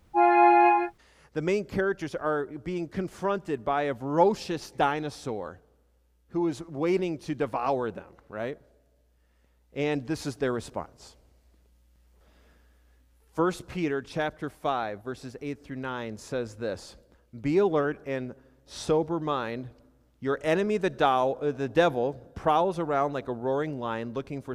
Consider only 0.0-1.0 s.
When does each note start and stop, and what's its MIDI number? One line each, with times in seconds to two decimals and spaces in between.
0.14 0.84 65
0.14 0.84 80